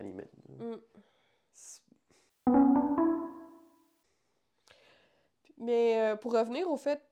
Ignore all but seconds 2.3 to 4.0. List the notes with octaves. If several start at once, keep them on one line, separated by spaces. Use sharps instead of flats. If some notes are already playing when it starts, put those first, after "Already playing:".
B3
C#4
D4
E4